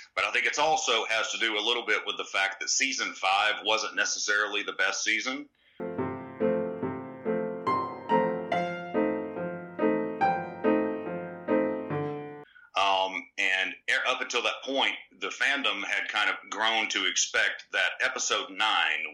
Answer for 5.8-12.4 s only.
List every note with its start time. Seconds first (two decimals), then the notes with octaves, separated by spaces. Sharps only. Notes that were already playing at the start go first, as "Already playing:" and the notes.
Already playing: F3 A3 C4
5.98 C3
6.40 F3 A3 C4
6.82 C3
7.25 F3 A3 C4
7.67 C3 C6
8.09 F3 A3 C4 A#5
8.52 F3 F5
8.94 A3 C4 D#4
9.36 F3
9.79 A3 C4 D#4
10.21 F3 G5
10.64 A3 C4 D#4
11.06 F3
11.48 A3 C4 D#4
11.90 D3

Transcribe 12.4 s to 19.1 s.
Um, and up until that point, the fandom had kind of grown to expect that episode nine